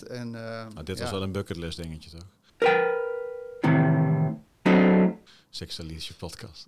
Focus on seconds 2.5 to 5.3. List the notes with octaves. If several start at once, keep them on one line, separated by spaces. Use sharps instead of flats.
A#4 B4 G5
A2 C3 D#3 E3
F#3 A3 C4 D4 D#4